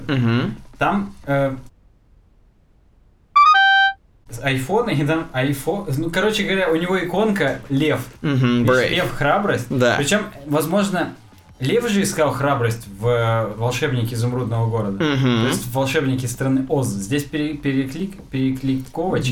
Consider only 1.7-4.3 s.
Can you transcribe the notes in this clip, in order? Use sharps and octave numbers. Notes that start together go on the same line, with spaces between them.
D6
D#6
G5